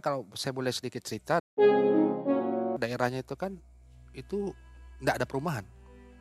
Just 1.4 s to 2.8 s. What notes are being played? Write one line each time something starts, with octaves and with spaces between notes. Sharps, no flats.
F2 C#3 G#3 C4 G#4
D#4
A#2 F#3 A#3 C#4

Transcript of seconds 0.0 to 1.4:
kalau saya boleh sedikit cerita